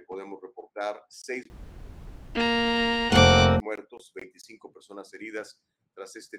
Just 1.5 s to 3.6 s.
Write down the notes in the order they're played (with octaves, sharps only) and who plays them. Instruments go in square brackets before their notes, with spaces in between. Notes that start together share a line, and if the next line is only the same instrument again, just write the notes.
[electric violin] A#3 A#5
[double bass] F1 A3 [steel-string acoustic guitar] A#3 C4 [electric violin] F#5 D6